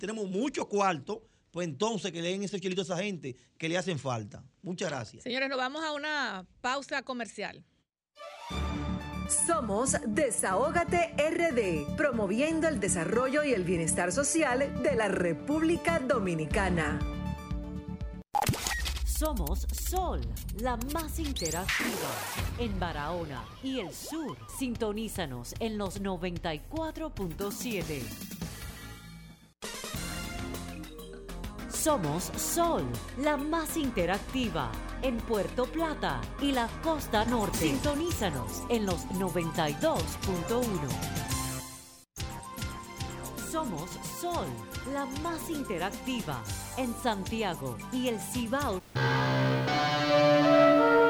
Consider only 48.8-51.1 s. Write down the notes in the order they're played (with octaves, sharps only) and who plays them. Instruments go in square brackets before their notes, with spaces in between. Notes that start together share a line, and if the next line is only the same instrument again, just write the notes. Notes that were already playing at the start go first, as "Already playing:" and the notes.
[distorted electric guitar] C2
D4 F#5
[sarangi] D5
E5
A#4